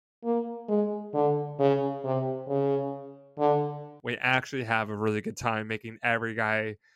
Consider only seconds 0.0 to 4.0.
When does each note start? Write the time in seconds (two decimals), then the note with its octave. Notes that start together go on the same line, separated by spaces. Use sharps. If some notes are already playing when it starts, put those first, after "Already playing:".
0.24 A#3
0.69 G#3
1.14 D3
1.59 C#3
2.04 C3
2.49 C#3
3.38 D3